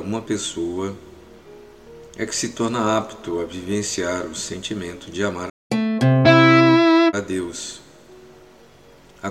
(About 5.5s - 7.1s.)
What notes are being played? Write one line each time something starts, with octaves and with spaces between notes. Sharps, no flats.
A3
C3
E4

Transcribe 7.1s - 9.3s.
a Deus. A